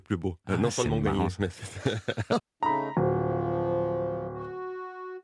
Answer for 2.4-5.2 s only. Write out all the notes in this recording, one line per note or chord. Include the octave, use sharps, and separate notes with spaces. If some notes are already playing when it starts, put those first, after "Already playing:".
C#3 A3 D#4 A#5 B5
D1 F3
F#4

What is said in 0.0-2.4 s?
plus beau. Ah, non c'est seulement marrant, gagner, mais